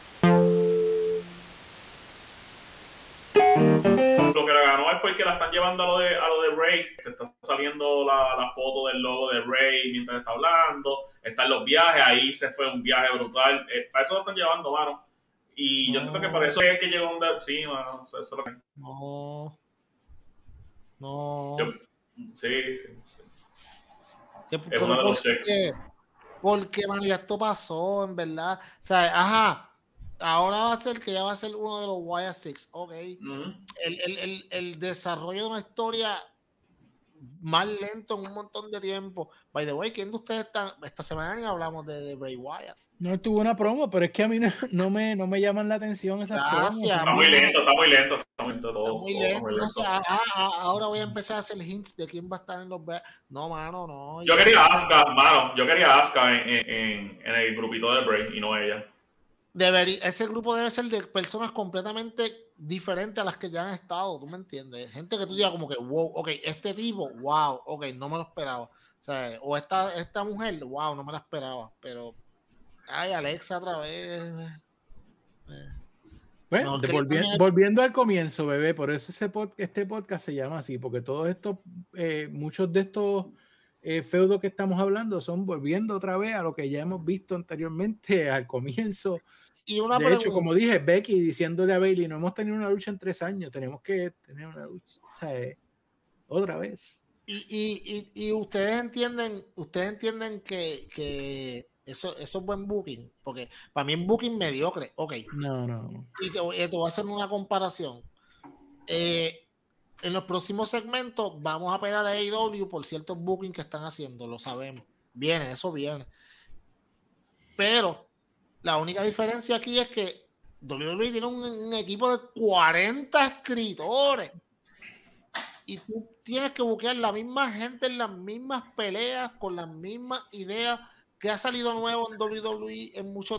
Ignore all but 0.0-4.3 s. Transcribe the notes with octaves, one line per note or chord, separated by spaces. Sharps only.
F3 A4
G#4 F#5
D#3 G3 A#3
A#2 G3
C4
F2 D3 E4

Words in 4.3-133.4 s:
lo que la ganó es porque la están llevando a lo de, a lo de Rey, te está saliendo la, la foto del logo de Rey mientras está hablando, están los viajes, ahí se fue un viaje brutal, eh, para eso lo están llevando, mano. Y yo entiendo que para eso es que llegó un sí, mano, eso es lo que... No. No. sí, sí. es uno de los sex. Porque, man, ya esto pasó, en verdad. O sea, ajá, ahora va a ser que ya va a ser uno de los Wire Six, ok. el, el, el, el, desarrollo de una historia más lento en un montón de tiempo. By the way, ¿quién de ustedes están? Esta semana ni hablamos de, de Bray Wyatt. No tuvo una promo, pero es que a mí no, me, no me llaman la atención esas Gracias, Está muy lento, está muy lento, está muy lento todo. muy lento. ahora voy a empezar a hacer hints de quién va a estar en los... No, mano, no. Yo quería Asuka, mano. Yo quería Asuka en, en, en, el grupito de Bray y no ella. Debería, ese grupo debe ser de personas completamente diferentes a las que ya han estado, ¿tú me entiendes? Gente que tú digas como que, wow, ok, este tipo, wow, ok, no me lo esperaba. O sea, o esta, esta mujer, wow, no me la esperaba, pero Ay, Alexa otra vez. Bueno, volviendo, al comienzo, bebé, por eso ese este podcast se llama así, porque todos estos, eh, muchos de estos eh, feudos que estamos hablando son volviendo otra vez a lo que ya hemos visto anteriormente al comienzo. Y una de hecho, como dije, Becky diciéndole a Bailey, no hemos tenido una lucha en tres años, tenemos que tener una lucha, o sea, eh, otra vez. Y, y, y, ustedes entienden, ustedes entienden que, que eso, eso es buen booking, porque para mí es booking mediocre. Ok. No, no. Y te, voy a hacer una comparación. Eh, en los próximos segmentos vamos a pegar a AEW por ciertos bookings que están haciendo, lo sabemos. Viene, eso viene. Pero la única diferencia aquí es que WWE tiene un, equipo de 40 escritores. Y tú tienes que buscar la misma gente en las mismas peleas, con las mismas ideas que ha salido nuevo en WWE en mucho